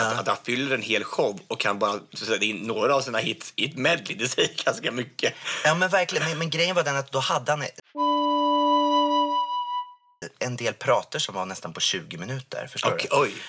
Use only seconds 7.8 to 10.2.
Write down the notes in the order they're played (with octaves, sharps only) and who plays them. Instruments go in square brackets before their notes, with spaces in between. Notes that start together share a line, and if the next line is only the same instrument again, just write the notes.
[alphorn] D4 [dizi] B5